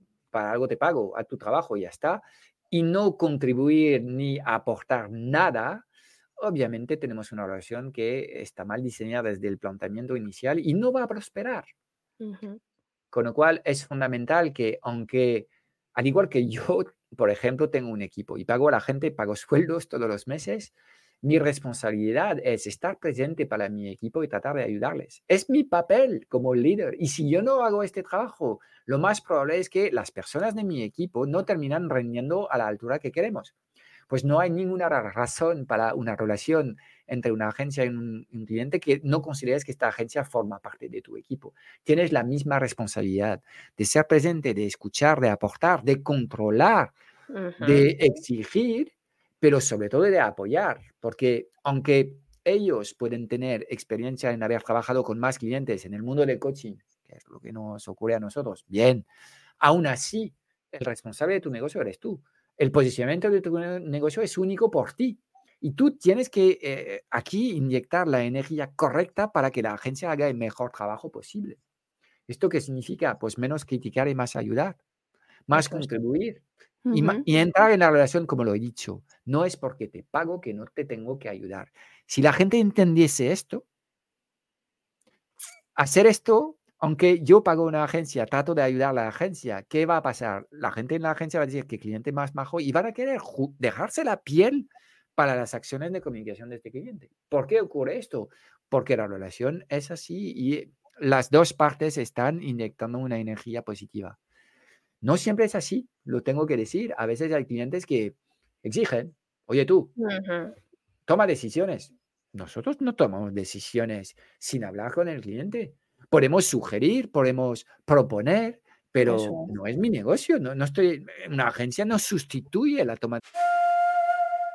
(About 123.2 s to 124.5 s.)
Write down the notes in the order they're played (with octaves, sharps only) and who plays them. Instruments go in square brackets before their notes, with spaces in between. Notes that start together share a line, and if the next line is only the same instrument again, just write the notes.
[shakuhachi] F5